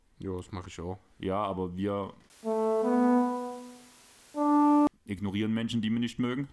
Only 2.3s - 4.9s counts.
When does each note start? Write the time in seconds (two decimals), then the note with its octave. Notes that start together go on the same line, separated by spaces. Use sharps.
2.45 A3
2.84 B3
4.37 D4